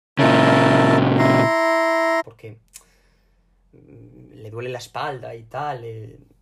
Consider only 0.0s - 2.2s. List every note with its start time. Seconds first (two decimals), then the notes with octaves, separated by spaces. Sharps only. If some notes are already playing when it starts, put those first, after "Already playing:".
0.19 A#2 C#3 E4 A#4 A5
1.18 E4 A#5 C6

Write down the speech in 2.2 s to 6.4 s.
porque mm, le duele la espalda y tal, eh,